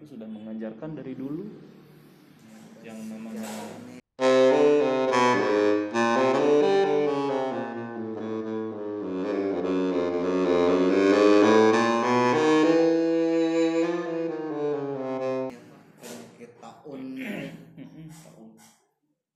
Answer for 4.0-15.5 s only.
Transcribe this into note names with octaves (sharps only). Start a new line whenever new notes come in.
C3
D3
C3
C3
B2
G2
G#2
A#2
C3
C#3
D3
G3
D3
C#3
C3
A#2
A#2
A2
G#2
A2
A2
G#2
F#2
G#2
G2
F2
F#2
F2
F2
F#2
F2
F#2
G2
G#2
A2
A#2
B2
D#3
E3
F3
E3
D#3
D3
C#3
C3
C3